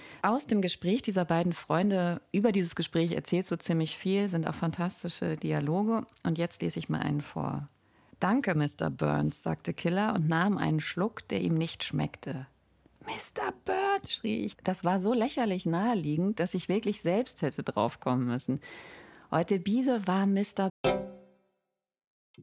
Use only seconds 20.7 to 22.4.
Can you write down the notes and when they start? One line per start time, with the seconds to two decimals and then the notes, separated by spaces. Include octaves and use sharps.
20.85 C3 F#3 G3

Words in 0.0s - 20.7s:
Aus dem Gespräch dieser beiden Freunde, über dieses Gespräch erzählt so ziemlich viel, sind auch fantastische Dialoge. Und jetzt lese ich mal einen vor. Danke, Mr. Burns, sagte Killer und nahm einen Schluck, der ihm nicht schmeckte. Mr. Bird, schrie ich. Das war so lächerlich naheliegend, dass ich wirklich selbst hätte draufkommen müssen. Heute Biese war Mr.